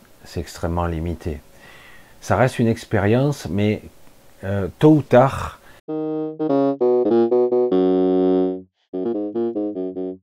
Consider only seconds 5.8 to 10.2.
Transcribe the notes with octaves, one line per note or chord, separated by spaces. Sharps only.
D#3
D#3
C#3
B2
G#2
A#2
B2
B2
F#2
F#2
A#2
G#2
A#2
G#2
F#2
F#2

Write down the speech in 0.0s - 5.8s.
c'est extrêmement limité. Ça reste une expérience, mais euh, tôt ou tard,